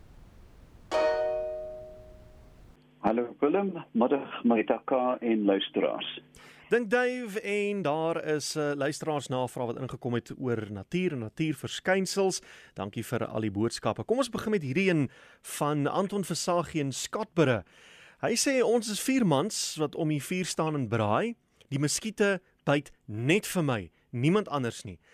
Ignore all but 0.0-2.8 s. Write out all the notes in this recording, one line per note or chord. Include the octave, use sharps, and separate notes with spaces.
F#4 A#4 D#5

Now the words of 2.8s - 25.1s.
Hallo Willem, middag Maritaka en luisteraars. Dink Dave en daar is 'n uh, luisteraars navraag wat ingekom het oor natuur en natuurverskynsels. Dankie vir al die boodskappe. Kom ons begin met hierdie een van Anton Versagie in Skatbure. Hy sê ons is vier mans wat om die vuur staan en braai. Die muskiete byt net vir my niemand anders nie.